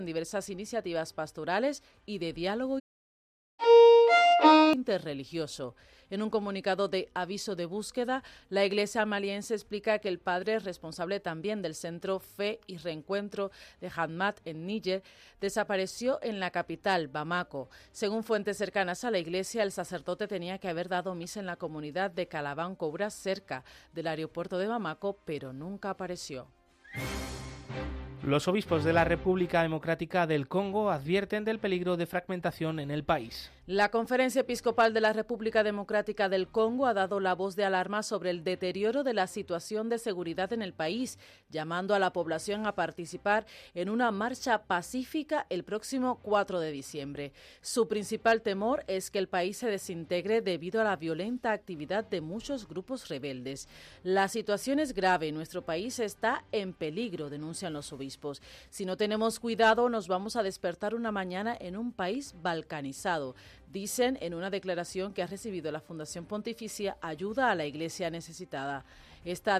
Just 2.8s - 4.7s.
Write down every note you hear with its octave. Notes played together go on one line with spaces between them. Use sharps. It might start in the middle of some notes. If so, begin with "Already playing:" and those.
A#4
F5
D#4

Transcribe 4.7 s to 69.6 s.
interreligioso. En un comunicado de aviso de búsqueda, la iglesia maliense explica que el padre es responsable también del centro Fe y Reencuentro de Hadmat en Níger desapareció en la capital, Bamako. Según fuentes cercanas a la iglesia, el sacerdote tenía que haber dado misa en la comunidad de Calabán Cobra, cerca del aeropuerto de Bamako, pero nunca apareció. Los obispos de la República Democrática del Congo advierten del peligro de fragmentación en el país. La Conferencia Episcopal de la República Democrática del Congo ha dado la voz de alarma sobre el deterioro de la situación de seguridad en el país, llamando a la población a participar en una marcha pacífica el próximo 4 de diciembre. Su principal temor es que el país se desintegre debido a la violenta actividad de muchos grupos rebeldes. La situación es grave, nuestro país está en peligro, denuncian los obispos. Si no tenemos cuidado, nos vamos a despertar una mañana en un país balcanizado dicen en una declaración que ha recibido la Fundación Pontificia Ayuda a la Iglesia Necesitada. Esta